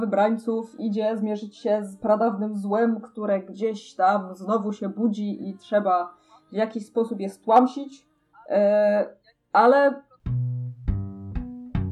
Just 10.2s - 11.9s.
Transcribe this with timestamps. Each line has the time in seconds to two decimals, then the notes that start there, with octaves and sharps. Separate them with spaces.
10.26 B2
10.88 G2
11.35 B3
11.75 F#2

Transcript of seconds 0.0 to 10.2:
wybrańców idzie zmierzyć się z pradawnym złem, które gdzieś tam znowu się budzi i trzeba w jakiś sposób je stłamsić. E, ale